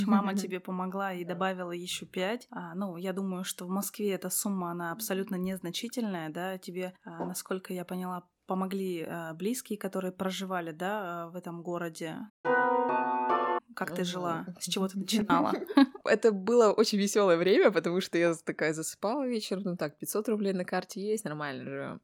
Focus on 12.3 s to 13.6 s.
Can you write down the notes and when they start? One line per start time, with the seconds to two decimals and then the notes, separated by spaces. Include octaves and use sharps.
12.45 B3 C4 A#4 B4
12.89 F#4 D#5 A5
13.29 F4 A4 C#5 D5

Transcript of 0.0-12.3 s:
мама тебе помогла и добавила еще 5. А, ну, я думаю, что в Москве эта сумма, она абсолютно незначительная, да, тебе, а, насколько я поняла, помогли э, близкие, которые проживали, да, э, в этом городе.